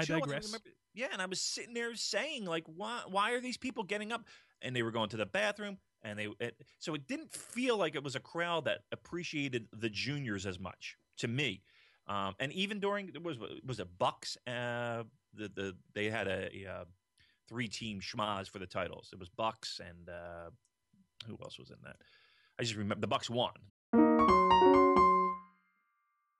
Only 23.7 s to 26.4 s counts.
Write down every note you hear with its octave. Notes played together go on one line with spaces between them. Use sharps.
A#3 D#4
C#6
F#3 C6
A#5
C#4 F#4
C6
F#3 C6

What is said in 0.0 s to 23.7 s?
I digress. I yeah, and I was sitting there saying like, why why are these people getting up? And they were going to the bathroom, and they it, so it didn't feel like it was a crowd that appreciated the juniors as much to me. Um, and even during was was it Bucks? Uh, the the they had a, a uh, three team schmaz for the titles. It was Bucks and uh, who else was in that? I just remember the Bucks won.